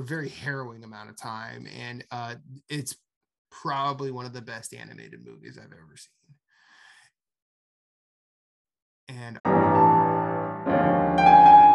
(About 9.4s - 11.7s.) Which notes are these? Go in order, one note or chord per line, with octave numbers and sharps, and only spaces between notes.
A1 G2 E3 G3 A#5
A#5
A5
D#2 D3 F3 G#3 C#4
G5
G#5
G#5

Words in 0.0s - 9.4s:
very harrowing amount of time, and uh, it's probably one of the best animated movies I've ever seen. And